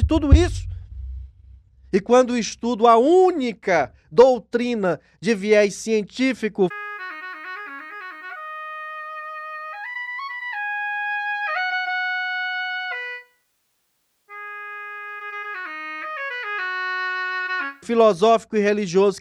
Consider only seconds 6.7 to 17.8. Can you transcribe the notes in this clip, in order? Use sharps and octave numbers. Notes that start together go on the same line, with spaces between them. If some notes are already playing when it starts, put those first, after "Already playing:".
Already playing: G#4
F#4
D#4
F#4
D#4
F#4
G#4
C#4
D#4
G#4
F#4
D#4
F#4
F#5
D#5
G#5
B5
B5
B5
C#6
B5
B5
G#5
D#5
F#5
F#5
F#5
B4
G#4
G#4
G#4
G#4
F#4
D#4
D#5
C#5
B4
G#4
F#4
F#4
C#4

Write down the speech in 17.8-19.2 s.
filosófico e religioso